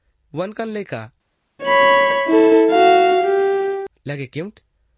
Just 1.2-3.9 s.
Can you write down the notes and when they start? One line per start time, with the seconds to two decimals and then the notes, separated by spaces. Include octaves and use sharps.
1.64 C#5 B5
2.27 E4 A4
2.71 F#4 F5
3.24 G4